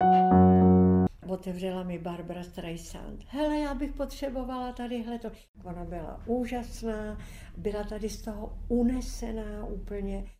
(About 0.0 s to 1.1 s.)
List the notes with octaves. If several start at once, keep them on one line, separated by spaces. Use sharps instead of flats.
F#3 F#5
F#2
F#2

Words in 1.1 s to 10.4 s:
Otevřela mi Barbara Streisand. Hele, já bych potřebovala tadyhle to. Ona byla úžasná, byla tady z toho unesená úplně.